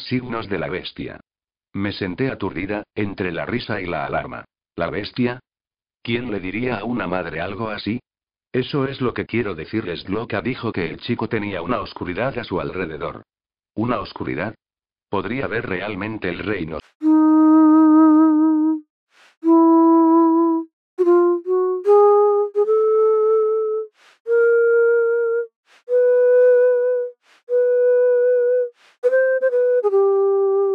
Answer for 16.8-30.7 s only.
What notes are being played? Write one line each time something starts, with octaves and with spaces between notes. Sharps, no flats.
D#4
E4
F#4
F4
F#4
G#4
G#4
A4
A#4
B4
B4
B4
C5
C5
B4
G#4
G4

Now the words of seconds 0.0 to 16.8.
signos de la bestia. Me senté aturdida, entre la risa y la alarma. ¿La bestia? ¿Quién le diría a una madre algo así? Eso es lo que quiero decirles. Loca dijo que el chico tenía una oscuridad a su alrededor. ¿Una oscuridad? ¿Podría ver realmente el reino